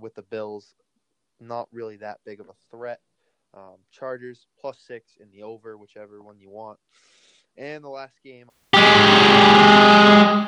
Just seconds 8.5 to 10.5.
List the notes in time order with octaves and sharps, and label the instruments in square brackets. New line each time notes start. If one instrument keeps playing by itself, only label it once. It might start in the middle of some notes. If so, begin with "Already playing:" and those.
[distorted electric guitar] G#3 G4